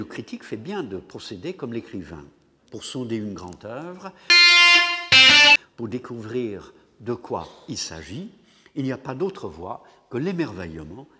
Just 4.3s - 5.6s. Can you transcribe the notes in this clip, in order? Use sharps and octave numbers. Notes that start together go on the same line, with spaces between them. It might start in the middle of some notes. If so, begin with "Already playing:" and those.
Already playing: F4
C4
D4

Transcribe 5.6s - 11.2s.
pour découvrir de quoi il s'agit, il n'y a pas d'autre voie que l'émerveillement